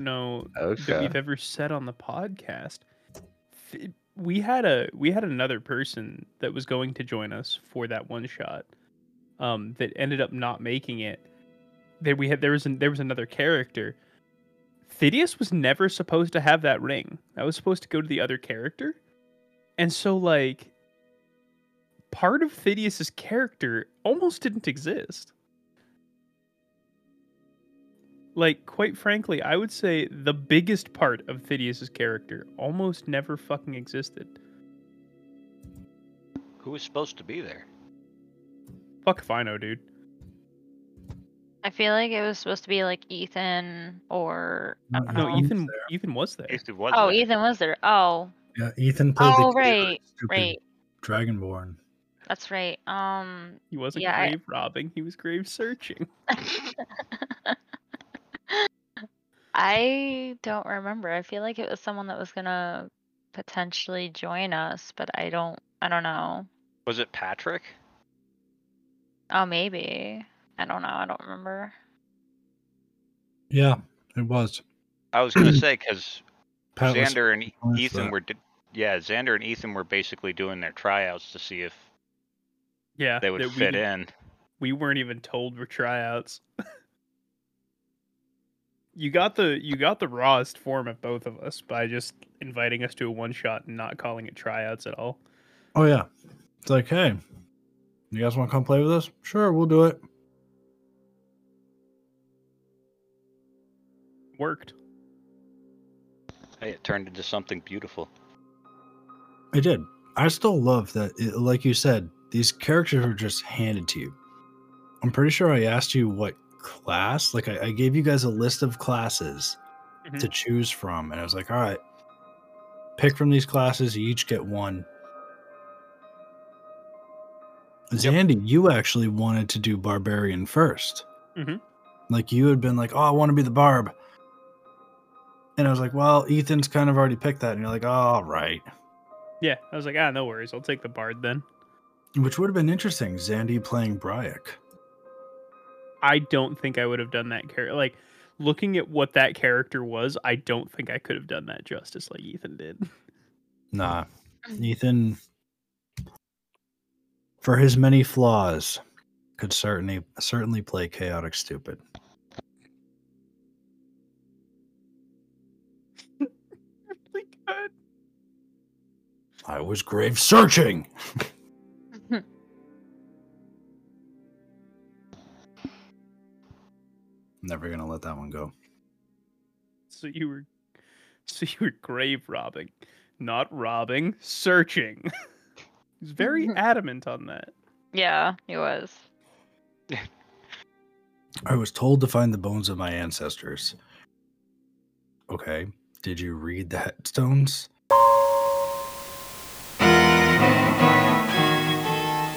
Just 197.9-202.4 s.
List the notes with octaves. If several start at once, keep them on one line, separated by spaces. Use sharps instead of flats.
C#5 A#5 C6
E2 G#3 F4 A#4 F#5 F#6
A2 D#3 B3 C4
A2 D#3 A3 B3 C#5
D#3 F#4 G#6
D#3 A4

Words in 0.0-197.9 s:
know that okay. we've ever said on the podcast. We had a we had another person that was going to join us for that one shot, um, that ended up not making it. There we had there was an, there was another character. Phidias was never supposed to have that ring. That was supposed to go to the other character, and so like part of Phidias's character almost didn't exist. Like, quite frankly, I would say the biggest part of Phidias's character almost never fucking existed. Who was supposed to be there? Fuck if I know, dude. I feel like it was supposed to be like Ethan or I No, know. Ethan. Ethan was there. Ethan was Oh, there. Ethan was there. Oh, Yeah, Ethan played Oh, the right, right. Dragonborn. That's right. Um, He wasn't Yeah, I- grave robbing. He was grave searching. I don't remember. I feel like it was someone that was gonna potentially join us, but I don't. I don't know. Was it Patrick? Oh, maybe. I don't know. I don't remember. Yeah, it was. I was gonna say because Xander and Ethan that. were, yeah, Xander and Ethan were basically doing their tryouts to see if Yeah, they would that we fit in. We weren't even told we're tryouts. you got the you got the rawest form of both of us by just inviting us to a one shot and not calling it tryouts at all. Oh yeah, it's like, hey, you guys want to come play with us? Sure, we'll do it. Worked. Hey, it turned into something beautiful. I did. I still love that. It, like you said, these characters were just handed to you. I'm pretty sure I asked you what class. Like I, I gave you guys a list of classes Mhm. to choose from, and I was like, all right, pick from these classes. You each get one. Zandy, you actually wanted to do barbarian 1st Mhm. Like you had been like, oh, I want to be the barb. And I was like, well, Ethan's kind of already picked that. And you're like, all right. Yeah, I was like, ah, no worries. I'll take the bard then. Which would have been interesting, Zandy playing Bryac. I don't think I would have done that character. Like looking at what that character was, I don't think I could have done that justice like Ethan did. Nah. Ethan, for his many flaws, could certainly certainly play chaotic stupid. I was grave searching. Never gonna let that one go. So you were, so you were grave robbing, not robbing, searching. He's very adamant on that. Yeah, he was. I was told to find the bones of my ancestors. Okay. Did you read the headstones?